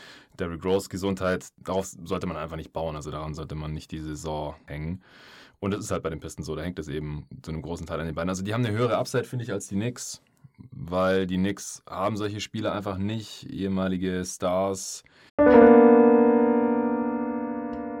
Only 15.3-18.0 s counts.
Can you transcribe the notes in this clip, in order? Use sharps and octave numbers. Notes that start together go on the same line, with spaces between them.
D4
B3
A#3
B3